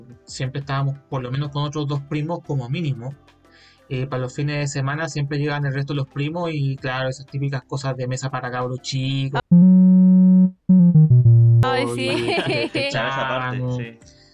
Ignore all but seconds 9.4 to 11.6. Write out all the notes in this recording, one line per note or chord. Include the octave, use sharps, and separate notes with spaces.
F3
F#3
F#3
F3
D#3
B2
A#2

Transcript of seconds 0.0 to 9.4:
siempre estábamos por lo menos con otros dos primos como mínimo. Eh, para los fines de semana siempre llegan el resto de los primos y claro, esas típicas cosas de mesa para cabros chicos.